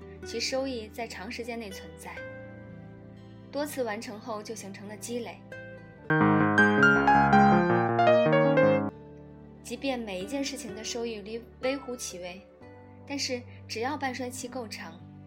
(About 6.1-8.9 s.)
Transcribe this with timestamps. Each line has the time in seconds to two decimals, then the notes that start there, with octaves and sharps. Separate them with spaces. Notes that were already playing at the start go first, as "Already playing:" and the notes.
Already playing: D#3 G6
6.21 G#2
6.40 G#2
6.58 G#3 G6
6.78 C#3
6.83 F6
6.96 C#2
7.07 G#5
7.14 C#2
7.33 G#3 G5
7.52 F3
7.70 A#2
7.89 A#2
7.99 F5
8.07 A#3 D#5
8.26 D#3
8.33 C#5
8.45 C#4
8.57 C5
8.63 G#2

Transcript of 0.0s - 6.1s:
其收益在长时间内存在。多次完成后，就形成了积累。